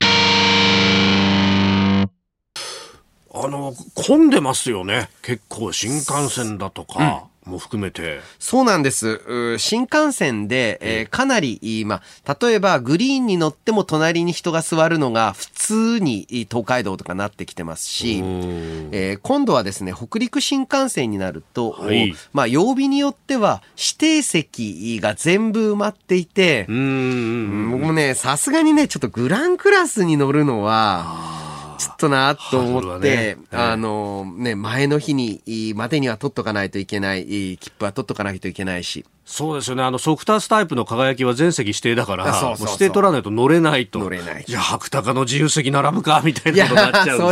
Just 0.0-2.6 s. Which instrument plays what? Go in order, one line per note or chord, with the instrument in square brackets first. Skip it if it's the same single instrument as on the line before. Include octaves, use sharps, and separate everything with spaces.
[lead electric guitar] G2 A#4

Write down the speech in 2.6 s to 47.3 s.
あの、混んでますよね。結構新幹線だとか。も含めて。そうなんです。新幹線で、えー、かなり、まあ、例えばグリーンに乗っても隣に人が座るのが普通に東海道とかなってきてますし、えー、今度はですね、北陸新幹線になると、はい、まあ、曜日によっては指定席が全部埋まっていて、うん僕もね、さすがにね、ちょっとグランクラスに乗るのは、ちょっとなと思って、ね、あの、ね、前の日に、までには取っとかないといけない、切符は取っとかないといけないし。そうですよね。あの、ソフタースタイプの輝きは全席指定だから、そうそう指定取らないと乗れないと。乗れない。じゃあ、白鷹の自由席並ぶか、みたいなことになっちゃうんですよね。